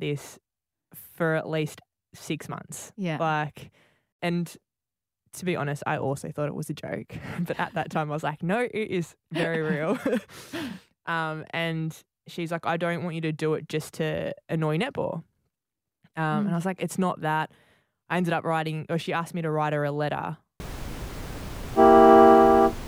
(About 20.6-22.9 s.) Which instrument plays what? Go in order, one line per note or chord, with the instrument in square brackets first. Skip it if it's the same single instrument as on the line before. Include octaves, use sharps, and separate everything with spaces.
[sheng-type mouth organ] A#3 E4 G4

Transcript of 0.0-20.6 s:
this for at least six months. Yeah. Like, and to be honest, I also thought it was a joke. but at that time, I was like, no, it is very real. um, and she's like, I don't want you to do it just to annoy netball. Um, And I was like, it's not that. I ended up writing, or she asked me to write her a letter